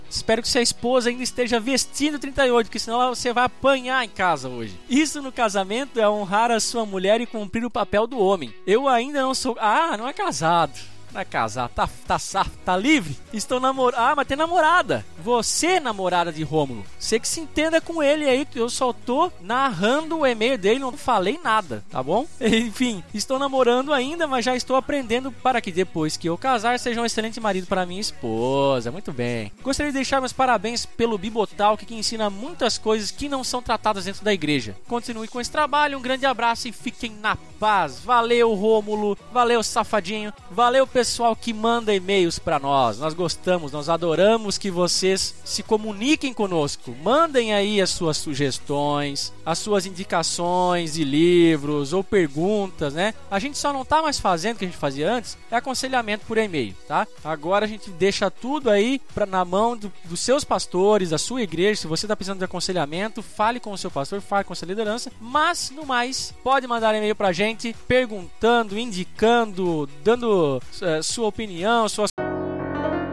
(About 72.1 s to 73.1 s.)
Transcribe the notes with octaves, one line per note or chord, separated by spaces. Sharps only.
F#1 D#4 F#4
F#1
D4
D#4
F4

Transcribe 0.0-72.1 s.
Espero que sua esposa ainda esteja vestindo 38, porque senão você vai apanhar em casa hoje. Isso no casamento é honrar a sua mulher e cumprir o papel do homem. Eu ainda não sou. Ah, não é casado. Vai casar, tá, tá safo, tá livre? Estou namorando. Ah, mas tem namorada. Você, namorada de Rômulo. Você que se entenda com ele aí, que eu só tô narrando o e-mail dele, não falei nada, tá bom? Enfim, estou namorando ainda, mas já estou aprendendo para que depois que eu casar, seja um excelente marido para minha esposa. Muito bem. Gostaria de deixar meus parabéns pelo Bibotal, que ensina muitas coisas que não são tratadas dentro da igreja. Continue com esse trabalho, um grande abraço e fiquem na paz. Valeu, Rômulo. Valeu, safadinho. Valeu, pessoal pessoal que manda e-mails para nós. Nós gostamos, nós adoramos que vocês se comuniquem conosco. Mandem aí as suas sugestões, as suas indicações de livros ou perguntas, né? A gente só não tá mais fazendo o que a gente fazia antes, é aconselhamento por e-mail, tá? Agora a gente deixa tudo aí pra, na mão do, dos seus pastores, da sua igreja. Se você tá precisando de aconselhamento, fale com o seu pastor, fale com a sua liderança. Mas, no mais, pode mandar e-mail pra gente perguntando, indicando, dando eh, sua opinião, suas